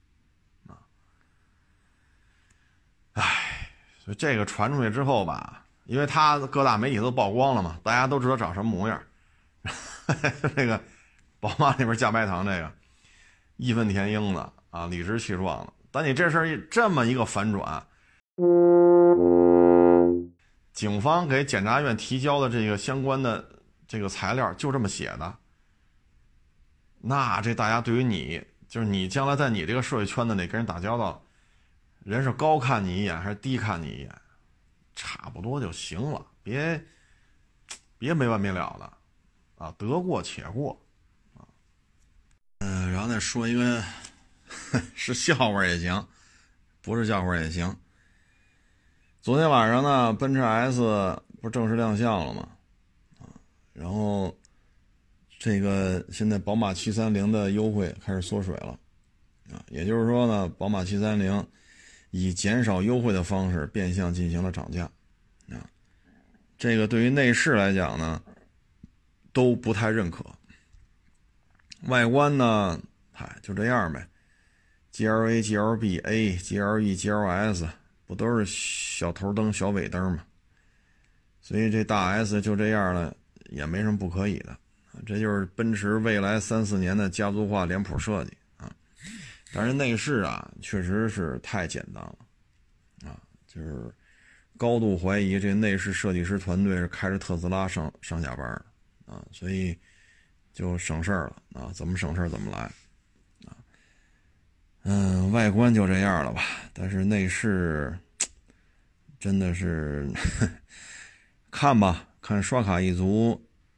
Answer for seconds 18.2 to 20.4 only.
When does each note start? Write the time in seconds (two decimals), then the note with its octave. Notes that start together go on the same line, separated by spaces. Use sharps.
18.39 F3
19.16 F2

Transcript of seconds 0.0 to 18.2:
啊，唉。就这个传出去之后吧，因为他各大媒体都曝光了嘛，大家都知道长什么模样。这个宝马里边加白糖，这个义愤填膺的啊，理直气壮的。但你这事儿这么一个反转，